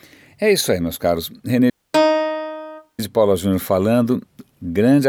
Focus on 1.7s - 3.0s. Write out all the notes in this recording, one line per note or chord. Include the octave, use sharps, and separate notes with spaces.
D#4